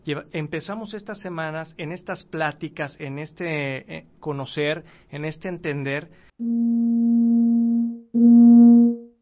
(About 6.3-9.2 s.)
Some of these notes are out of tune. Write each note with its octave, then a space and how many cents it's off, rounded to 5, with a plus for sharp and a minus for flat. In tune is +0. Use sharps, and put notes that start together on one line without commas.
A#3 +0
A#3 +20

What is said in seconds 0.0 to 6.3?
empezamos estas semanas en estas pláticas, en este eh, conocer, en este entender,